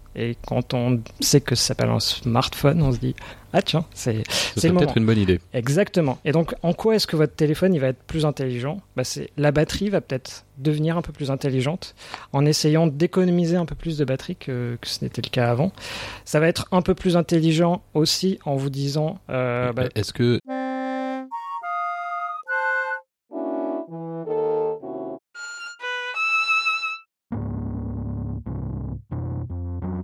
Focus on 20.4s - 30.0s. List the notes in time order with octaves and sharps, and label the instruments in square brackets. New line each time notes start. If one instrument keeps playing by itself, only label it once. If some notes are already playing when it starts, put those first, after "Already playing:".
[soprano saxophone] C4 [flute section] D5
[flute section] A#5 C#6
[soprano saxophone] F5 [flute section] D#6
[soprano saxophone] C5 [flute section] A5 F#6
[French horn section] A#3 C#4 D4 E4 F#4
E3
D#2 D#3 A4
D#2 C3 C#4 E4 F#4
[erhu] F6
B4
E6
[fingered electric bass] C#2 G#2 A#3
C2 G#2 C3
F2 B2
F2
F2 F#3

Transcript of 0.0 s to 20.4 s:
Et quand on sait que ça s'appelle un smartphone, on se dit ah tiens, c'est Ce C'est peut-être une bonne idée. exactement. Et donc, en quoi est-ce que votre téléphone il va être plus intelligent? Bah, c'est la batterie va peut-être devenir un peu plus intelligente en essayant d'économiser un peu plus de batterie que, que ce n'était le cas avant. Ça va être un peu plus intelligent aussi en vous disant euh, bah, Est-ce que,